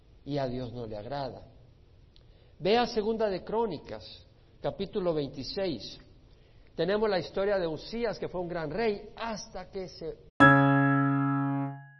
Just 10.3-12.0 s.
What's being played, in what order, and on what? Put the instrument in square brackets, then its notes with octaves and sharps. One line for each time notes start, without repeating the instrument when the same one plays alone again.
[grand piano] C#3 E6 G#6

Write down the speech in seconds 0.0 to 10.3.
Y a Dios no le agrada. Vea segunda de Crónicas, capítulo 26. Tenemos la historia de Usías, que fue un gran rey, hasta que se